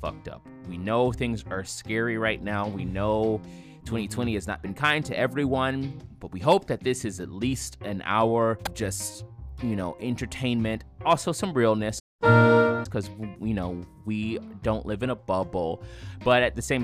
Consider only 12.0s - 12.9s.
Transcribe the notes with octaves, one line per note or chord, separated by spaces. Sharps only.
A#2 D4 D#4 A#4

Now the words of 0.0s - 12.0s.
fucked up. We know things are scary right now. We know 2020 has not been kind to everyone, but we hope that this is at least an hour just, you know, entertainment. Also, some realness,